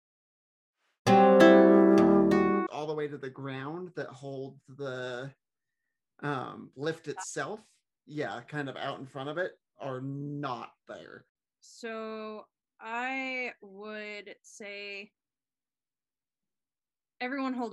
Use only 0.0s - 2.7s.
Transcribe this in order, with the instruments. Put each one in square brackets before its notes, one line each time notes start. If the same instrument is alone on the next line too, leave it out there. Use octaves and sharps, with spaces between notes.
[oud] F#3 C4 [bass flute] G3
[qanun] A3 E4
[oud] D#2
[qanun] F#4